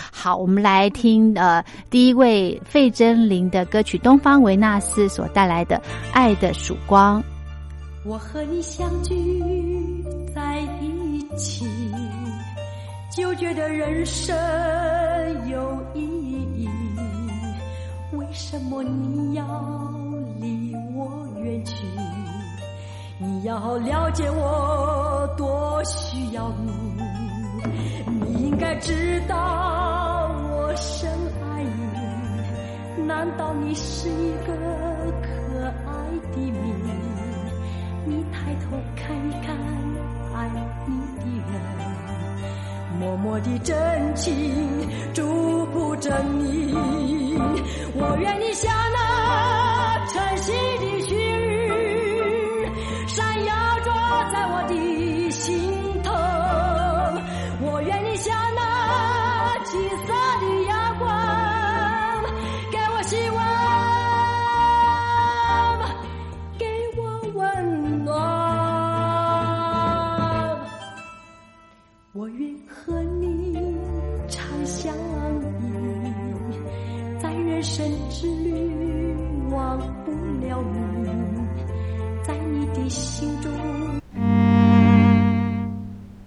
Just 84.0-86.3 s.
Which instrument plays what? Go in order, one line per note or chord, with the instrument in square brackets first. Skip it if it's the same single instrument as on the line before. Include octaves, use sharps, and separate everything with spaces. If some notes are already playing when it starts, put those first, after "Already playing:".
[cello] G2 A#3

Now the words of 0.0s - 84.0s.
好，我们来听呃第一位费贞玲的歌曲《东方维纳斯》所带来的《爱的曙光》。我和你相聚在一起，就觉得人生有意义。为什么你要要了解我多需要你，你应该知道我深爱你。难道你是一个可爱的谜？你抬头看一看爱你的人，默默的真情祝福着你。我愿你像那晨曦心中